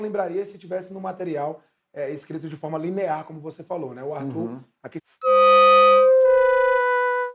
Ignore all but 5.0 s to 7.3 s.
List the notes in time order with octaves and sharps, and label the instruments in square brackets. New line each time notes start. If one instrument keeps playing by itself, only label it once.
[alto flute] C5 [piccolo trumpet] D#6
[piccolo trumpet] B4